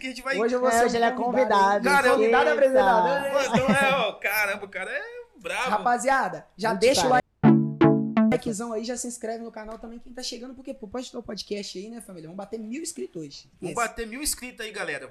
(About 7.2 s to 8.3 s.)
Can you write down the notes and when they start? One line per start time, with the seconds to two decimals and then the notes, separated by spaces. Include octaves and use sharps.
7.43 D3 A3 C#4 E4
7.81 D3 A3 C#4 E4
8.17 A3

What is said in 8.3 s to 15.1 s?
likezão aí, já se inscreve no canal também. Quem tá chegando, porque pô, pode estar o podcast aí, né, família? Vamos bater mil inscritos hoje. Vamos bater mil inscritos aí, galera.